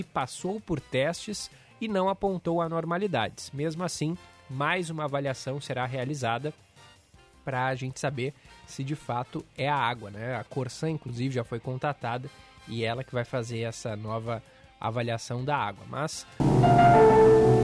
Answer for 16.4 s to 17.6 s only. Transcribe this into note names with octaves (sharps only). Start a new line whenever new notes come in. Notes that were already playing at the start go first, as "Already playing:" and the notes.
Already playing: C2 D3
B2
C2 F5
C2 F5
C2 A4
C2 A4
C2 A4
B2